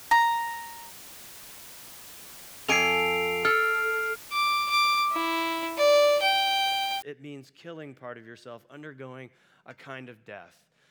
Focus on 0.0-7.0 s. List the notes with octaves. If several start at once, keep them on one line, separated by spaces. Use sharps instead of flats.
A#5
F2 A4 G#5 C7 D7 F7
A4 F6
D6
D6
E4
D5
G5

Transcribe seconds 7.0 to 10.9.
It means killing part of yourself, undergoing a kind of death.